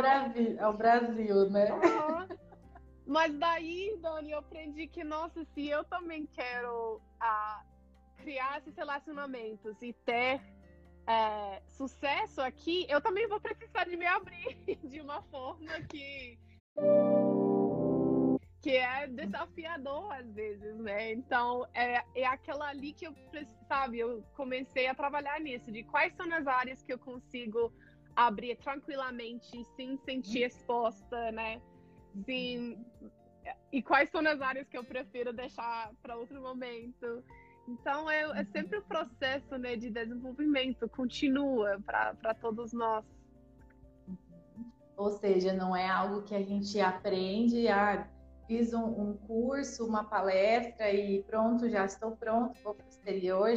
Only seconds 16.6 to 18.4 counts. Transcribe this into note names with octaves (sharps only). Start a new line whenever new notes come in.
C3 G3 A#3 D4 D5
E2 C3 E3 G3 C4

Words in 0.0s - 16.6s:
Brasil, ao Brasil, né? Uhum. Mas daí, Dani, eu aprendi que, nossa, se eu também quero ah, criar esses relacionamentos e ter é, sucesso aqui, eu também vou precisar de me abrir de uma forma que,